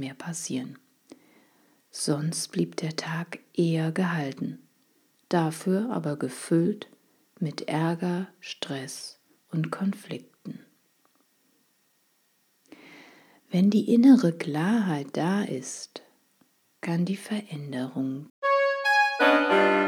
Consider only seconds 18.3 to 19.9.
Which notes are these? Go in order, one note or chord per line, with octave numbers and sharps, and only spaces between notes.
C#5
G#5
B3 C#4 D4 B4 D#5
G2 G3 D4 D#4 F4